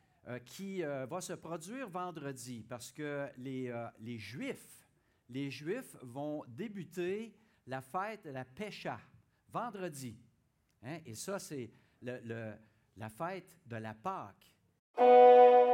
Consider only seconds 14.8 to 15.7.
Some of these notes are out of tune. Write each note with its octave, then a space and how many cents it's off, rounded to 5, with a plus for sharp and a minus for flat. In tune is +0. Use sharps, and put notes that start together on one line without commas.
B3 +0 D#5 -5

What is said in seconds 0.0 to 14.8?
euh, qui euh, va se produire vendredi parce que les, euh, les Juifs, les Juifs vont débuter la fête de la Pécha vendredi. Hein? Et ça, c'est la fête de la Pâque.